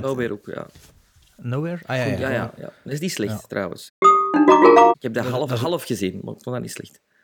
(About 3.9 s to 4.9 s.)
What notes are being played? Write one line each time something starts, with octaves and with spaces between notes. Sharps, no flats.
G4 D#6
D4 D#4
F#4 D#5 A#5 D6
F4 F#4 G#4 A#4 G#5
F5 A#5 D6